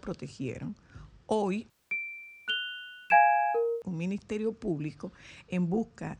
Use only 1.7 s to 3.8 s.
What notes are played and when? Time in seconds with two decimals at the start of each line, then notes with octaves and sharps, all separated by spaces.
1.91 D7
2.48 F#6 F7 G7
3.10 F5 G#5 G#6 D7 E7
3.54 A#4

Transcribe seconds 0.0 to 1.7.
protegieron, hoy